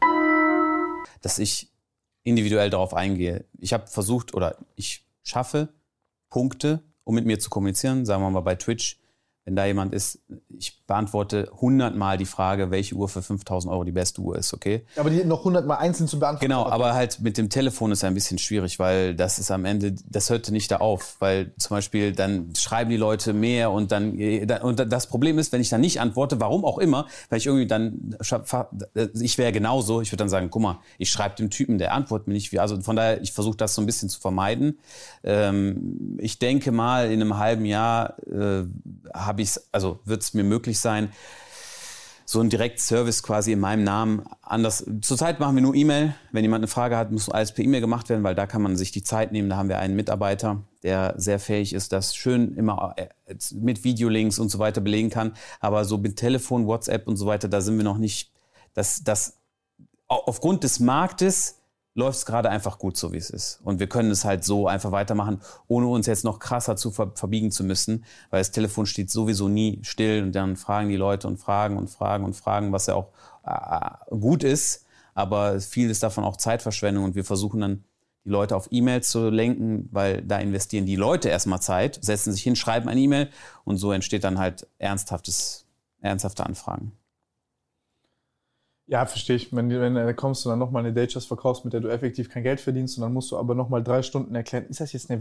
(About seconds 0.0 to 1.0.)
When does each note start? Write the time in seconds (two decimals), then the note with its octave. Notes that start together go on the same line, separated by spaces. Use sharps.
0.02 D#4 F4 B5 E6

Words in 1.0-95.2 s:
dass ich individuell darauf eingehe. Ich habe versucht oder ich schaffe Punkte, um mit mir zu kommunizieren, sagen wir mal bei Twitch, wenn da jemand ist, ich beantworte hundertmal die Frage, welche Uhr für 5000 Euro die beste Uhr ist, okay? Aber die noch hundertmal einzeln zu beantworten. Genau, aber halt mit dem Telefon ist ein bisschen schwierig, weil das ist am Ende, das hörte nicht da auf, weil zum Beispiel dann schreiben die Leute mehr und dann, und das Problem ist, wenn ich dann nicht antworte, warum auch immer, weil ich irgendwie dann, ich wäre genauso, ich würde dann sagen, guck mal, ich schreibe dem Typen, der antwortet mir nicht, wie, also von daher, ich versuche das so ein bisschen zu vermeiden. Ähm, ich denke mal, in einem halben Jahr äh, habe ich es, also wird es mir möglich sein, so ein Direktservice quasi in meinem Namen. Anders. Zurzeit machen wir nur E-Mail. Wenn jemand eine Frage hat, muss alles per E-Mail gemacht werden, weil da kann man sich die Zeit nehmen. Da haben wir einen Mitarbeiter, der sehr fähig ist, das schön immer äh, mit Videolinks und so weiter belegen kann. Aber so mit Telefon, WhatsApp und so weiter, da sind wir noch nicht. Das, das aufgrund des Marktes läuft es gerade einfach gut so, wie es ist. Und wir können es halt so einfach weitermachen, ohne uns jetzt noch krasser zu ver verbiegen zu müssen, weil das Telefon steht sowieso nie still und dann fragen die Leute und fragen und fragen und fragen, was ja auch äh, gut ist. Aber viel ist davon auch Zeitverschwendung und wir versuchen dann die Leute auf E-Mails zu lenken, weil da investieren die Leute erstmal Zeit, setzen sich hin, schreiben eine E-Mail und so entsteht dann halt ernsthaftes, ernsthafte Anfragen. Ja, verstehe ich. Wenn, wenn da kommst du dann nochmal eine Datejust verkaufst, mit der du effektiv kein Geld verdienst und dann musst du aber nochmal drei Stunden erklären, ist das jetzt eine